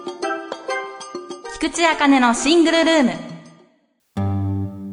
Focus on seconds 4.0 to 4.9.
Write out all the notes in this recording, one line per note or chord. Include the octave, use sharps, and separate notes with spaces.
G2